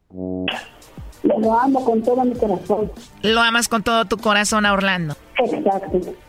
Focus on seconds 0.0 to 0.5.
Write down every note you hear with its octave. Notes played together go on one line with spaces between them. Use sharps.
F#2